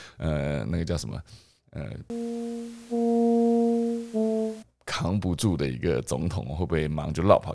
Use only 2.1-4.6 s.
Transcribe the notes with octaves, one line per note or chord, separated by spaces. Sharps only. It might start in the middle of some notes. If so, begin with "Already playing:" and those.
Already playing: A#3
A#3
A3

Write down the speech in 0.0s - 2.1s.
呃那个叫什么呃？